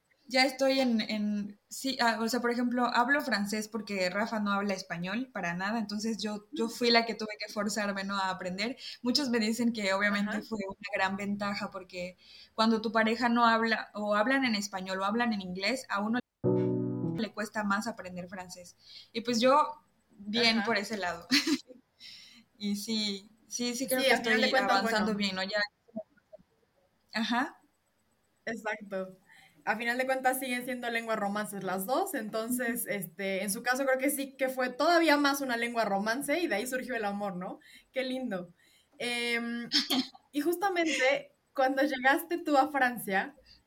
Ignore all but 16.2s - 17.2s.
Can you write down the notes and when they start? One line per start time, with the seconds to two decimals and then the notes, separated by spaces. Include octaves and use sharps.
16.44 B2 F#3 B3 D4
17.03 E3